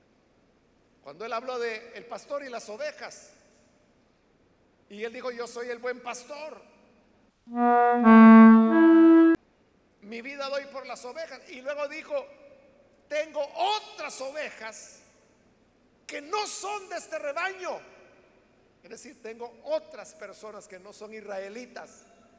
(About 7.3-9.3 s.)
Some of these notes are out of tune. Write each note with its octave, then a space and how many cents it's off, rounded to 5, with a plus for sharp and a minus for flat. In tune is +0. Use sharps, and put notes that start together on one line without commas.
B3 -45
A3 +30
E4 -5